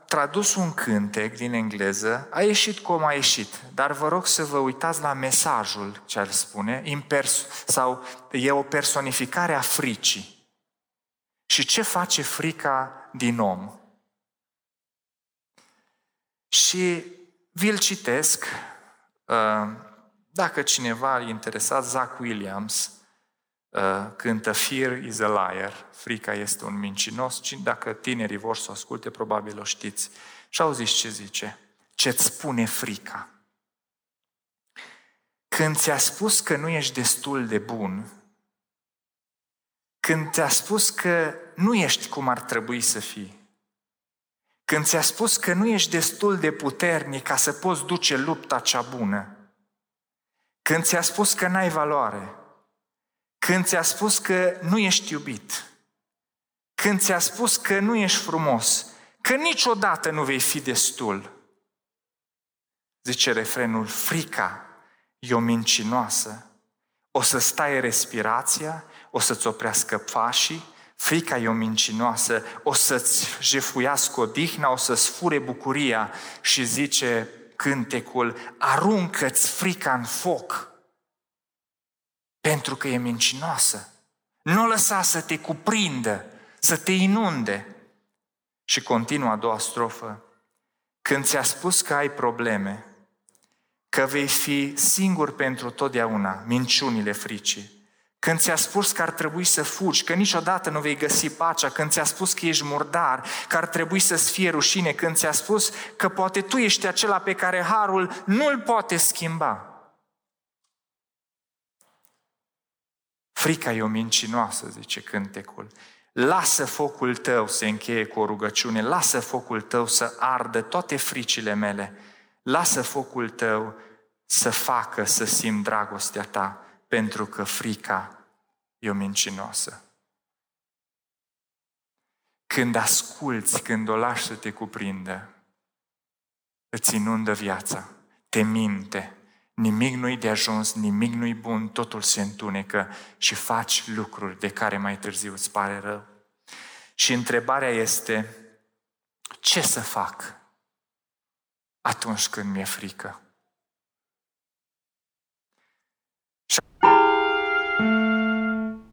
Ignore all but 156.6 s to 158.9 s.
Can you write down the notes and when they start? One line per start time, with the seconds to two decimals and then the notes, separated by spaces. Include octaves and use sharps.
156.83 E4 G4 G#4 F5 B5
157.79 A3